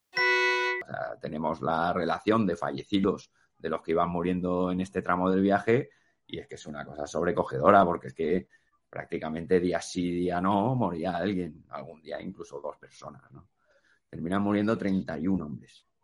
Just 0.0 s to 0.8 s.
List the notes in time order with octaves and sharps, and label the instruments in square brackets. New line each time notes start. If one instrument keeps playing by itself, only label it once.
[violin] F#4 [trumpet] B4 [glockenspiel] B6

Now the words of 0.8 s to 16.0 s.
O sea, tenemos la relación de fallecidos de los que iban muriendo en este tramo del viaje y es que es una cosa sobrecogedora porque es que prácticamente día sí, día no, moría alguien, algún día incluso dos personas, ¿no? Terminan muriendo 31 hombres